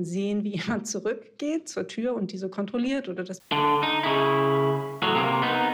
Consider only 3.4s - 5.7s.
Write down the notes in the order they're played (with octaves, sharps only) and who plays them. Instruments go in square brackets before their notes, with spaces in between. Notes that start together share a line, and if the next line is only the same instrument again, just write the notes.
[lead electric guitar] D3
D#4
C#3 E4
A2 F#3
C3 A#3
B3 D#4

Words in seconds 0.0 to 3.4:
sehen, wie jemand zurückgeht zur Tür und diese kontrolliert oder das